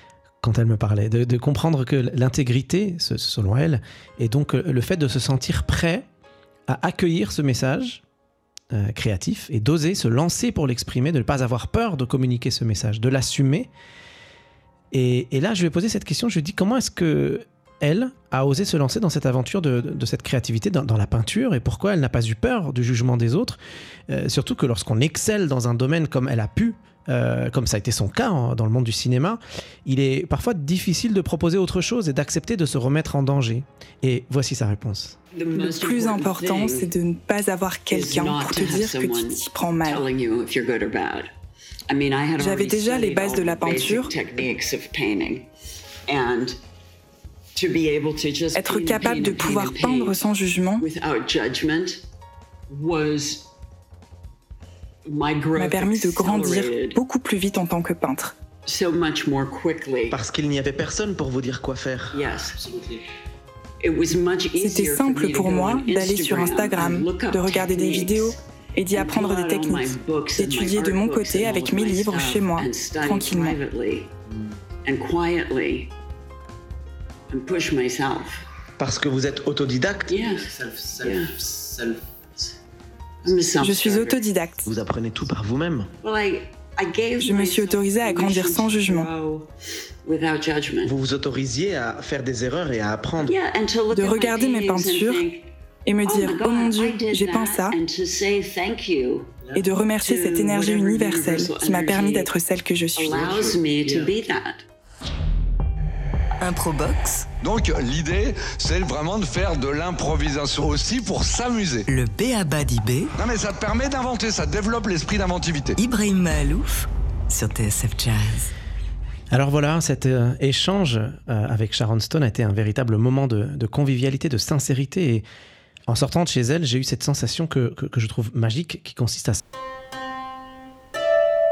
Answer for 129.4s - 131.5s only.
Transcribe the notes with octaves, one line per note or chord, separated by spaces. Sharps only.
C4
C4
D5 E5